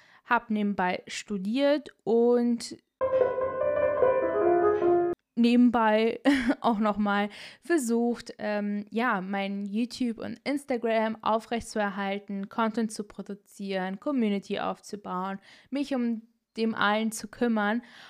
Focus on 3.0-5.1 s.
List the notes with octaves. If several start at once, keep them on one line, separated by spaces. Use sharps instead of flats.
C5
C5
B4
C5
D5
D5
C5
C5
B4
E4
G#4
F4
G#4
F4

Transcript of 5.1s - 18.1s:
nebenbei auch nochmal versucht, ähm, ja, mein YouTube und Instagram aufrechtzuerhalten, Content zu produzieren, Community aufzubauen, mich um dem allen zu kümmern.